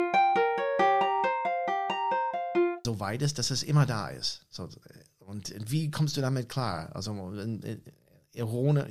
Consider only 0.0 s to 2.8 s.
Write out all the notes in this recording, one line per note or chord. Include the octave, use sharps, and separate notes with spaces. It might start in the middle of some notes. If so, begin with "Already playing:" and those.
Already playing: F4
G5
A#4
C#5
G4
A#5
C5
F5
G4
A#5
C5
F5
F4